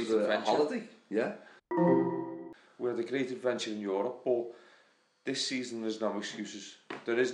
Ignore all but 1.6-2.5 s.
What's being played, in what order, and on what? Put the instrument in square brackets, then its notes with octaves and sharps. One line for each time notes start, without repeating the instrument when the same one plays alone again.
[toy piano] F4
[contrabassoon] F3 [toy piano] E4
[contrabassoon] C3 [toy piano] F4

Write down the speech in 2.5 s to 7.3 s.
We had a great adventure in Europe, but this season there's no excuses. There is